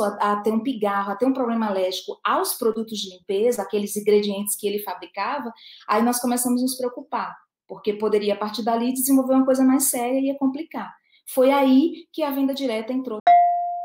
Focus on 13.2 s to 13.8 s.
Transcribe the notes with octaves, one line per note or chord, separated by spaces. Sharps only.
F5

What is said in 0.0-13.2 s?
a, a, ter um pigarro, a ter um problema alérgico aos produtos de limpeza, aqueles ingredientes que ele fabricava, aí nós começamos a nos preocupar, porque poderia a partir dali desenvolver uma coisa mais séria e ia complicar. Foi aí que a venda direta entrou